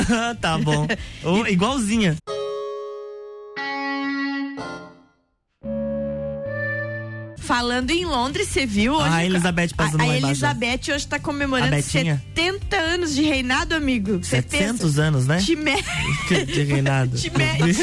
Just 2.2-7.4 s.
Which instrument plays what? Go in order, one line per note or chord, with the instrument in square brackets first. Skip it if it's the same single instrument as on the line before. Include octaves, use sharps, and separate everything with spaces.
[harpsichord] G#4 C#5 D#5
[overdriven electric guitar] C#4
[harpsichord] F2 D4 F4
[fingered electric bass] D2 A3 [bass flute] C#5
[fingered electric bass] A2 [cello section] D5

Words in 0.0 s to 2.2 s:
tá bom. Oh, igualzinha.